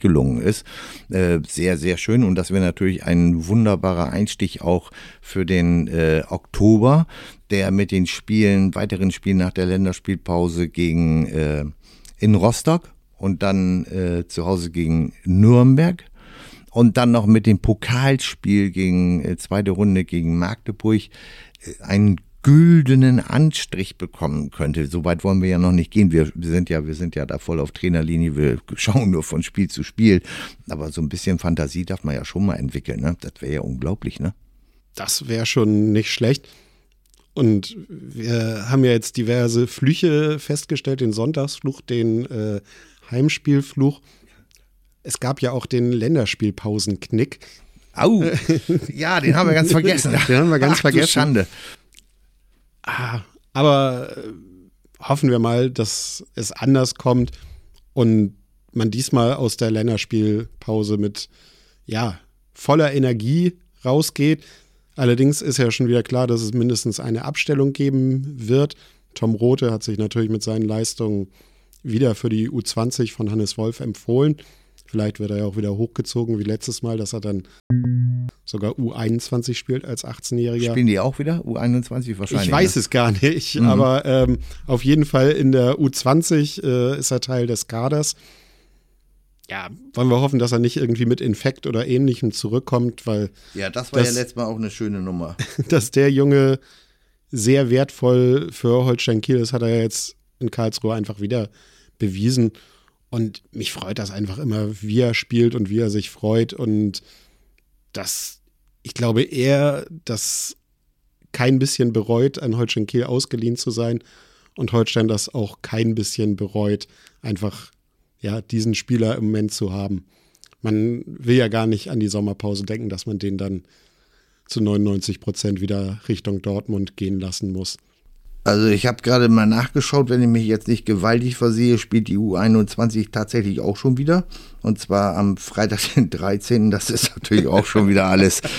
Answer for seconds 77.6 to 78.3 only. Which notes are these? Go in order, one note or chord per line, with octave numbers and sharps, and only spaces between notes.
B2
B2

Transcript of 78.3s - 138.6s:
sogar U21 spielt als 18-Jähriger. Spielen die auch wieder? U21 wahrscheinlich? Ich weiß ne? es gar nicht, Mhm. aber ähm, auf jeden Fall in der U20 äh, ist er Teil des Kaders. Ja, wollen wir hoffen, dass er nicht irgendwie mit Infekt oder ähnlichem zurückkommt, weil Ja, das war Das- ja letztes Mal auch eine schöne Nummer. dass der Junge sehr wertvoll für Holstein Kiel ist, hat er ja jetzt in Karlsruhe einfach wieder bewiesen. Und mich freut das einfach immer, wie er spielt und wie er sich freut. Und dass ich glaube, er das kein bisschen bereut, an Holstein Kiel ausgeliehen zu sein. Und Holstein das auch kein bisschen bereut, einfach ja, diesen Spieler im Moment zu haben. Man will ja gar nicht an die Sommerpause denken, dass man den dann zu 99 Prozent wieder Richtung Dortmund gehen lassen muss. Also ich habe gerade mal nachgeschaut, wenn ich mich jetzt nicht gewaltig versehe, spielt die U21 tatsächlich auch schon wieder. Und zwar am Freitag, den 13. Das ist natürlich auch schon wieder alles.